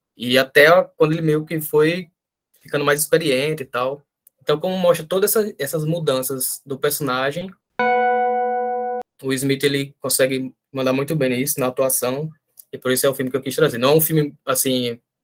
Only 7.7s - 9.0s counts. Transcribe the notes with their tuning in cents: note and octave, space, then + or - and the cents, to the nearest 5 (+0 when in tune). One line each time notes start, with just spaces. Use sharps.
A#3 -35 B4 +0 F#5 +0